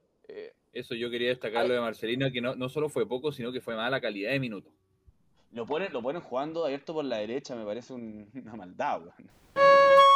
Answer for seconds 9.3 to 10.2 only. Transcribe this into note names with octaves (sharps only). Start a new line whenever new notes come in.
C#5
C#6